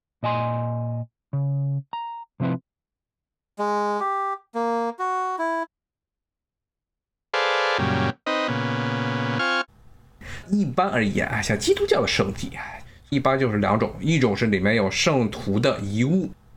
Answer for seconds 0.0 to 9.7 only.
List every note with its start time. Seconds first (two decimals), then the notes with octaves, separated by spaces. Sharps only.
0.23 A#2 D#5 G#5 C6
1.33 C#3
1.93 A#5
2.40 C3 F3 C4 E4 B4
3.59 G#3
4.00 G4
4.55 A#3
4.99 F#4
5.38 E4
7.34 G#4 A4 B4 C5 D5 F5
7.79 F#2 A#2 C#3 G3
8.26 C4 D#4 B4 D#5
8.48 A#2 C#3 B3
9.39 C4 F4 G#5 C#6 F6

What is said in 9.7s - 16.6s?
一般而言啊，像基督教的圣地啊，一般就是两种，一种是里面有圣徒的遗物，